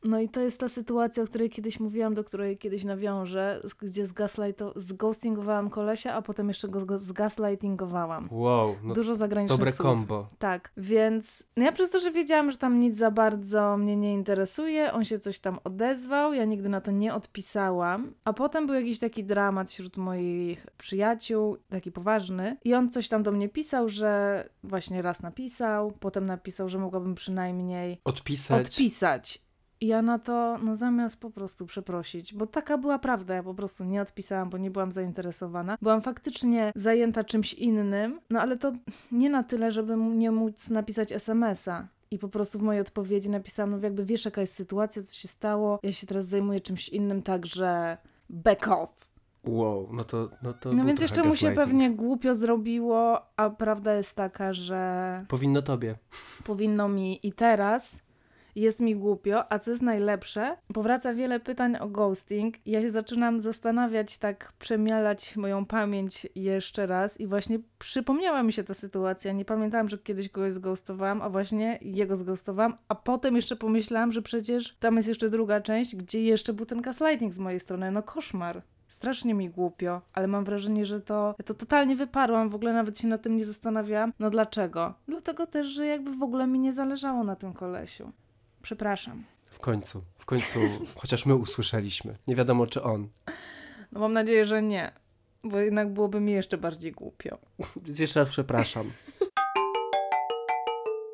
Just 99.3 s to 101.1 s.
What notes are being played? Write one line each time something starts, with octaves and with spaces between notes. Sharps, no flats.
G5 D#6 G6
G4 A5 C6
A#4 A5
D5 G5
F#5 A5
A#4
F#5 A5
A#4 A5
A4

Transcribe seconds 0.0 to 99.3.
No i to jest ta sytuacja, o której kiedyś mówiłam, do której kiedyś nawiążę, gdzie zghostingowałam kolesia, a potem jeszcze go zga- zgaslightingowałam. wow, no Dużo zagranicznych dobre słów. kombo. Tak, więc no ja przez to, że wiedziałam, że tam nic za bardzo mnie nie interesuje, on się coś tam odezwał, ja nigdy na to nie odpisałam, a potem był jakiś taki dramat wśród moich przyjaciół, taki poważny, i on coś tam do mnie pisał, że właśnie raz napisał, potem napisał, że mogłabym przynajmniej Odpisać. odpisać. I ja na to, no zamiast po prostu przeprosić, bo taka była prawda, ja po prostu nie odpisałam, bo nie byłam zainteresowana. Byłam faktycznie zajęta czymś innym, no ale to nie na tyle, żeby nie móc napisać SMS-a. I po prostu w mojej odpowiedzi napisałam, no jakby wiesz jaka jest sytuacja, co się stało, ja się teraz zajmuję czymś innym, także back off. Wow, no to no to No więc jeszcze mu się pewnie głupio zrobiło, a prawda jest taka, że Powinno tobie. powinno mi i teraz jest mi głupio, a co jest najlepsze, powraca wiele pytań o ghosting ja się zaczynam zastanawiać, tak przemielać moją pamięć jeszcze raz i właśnie przypomniała mi się ta sytuacja. Nie pamiętałam, że kiedyś kogoś zghostowałam, a właśnie jego zghostowałam, a potem jeszcze pomyślałam, że przecież tam jest jeszcze druga część, gdzie jeszcze był ten gaslighting z mojej strony. No koszmar. Strasznie mi głupio, ale mam wrażenie, że to, ja to totalnie wyparłam, w ogóle nawet się nad tym nie zastanawiałam. No dlaczego? Dlatego też, że jakby w ogóle mi nie zależało na tym kolesiu. Przepraszam. W końcu, w końcu, chociaż my usłyszeliśmy. Nie wiadomo, czy on. No mam nadzieję, że nie, bo jednak byłoby mi jeszcze bardziej głupio. Więc jeszcze raz przepraszam,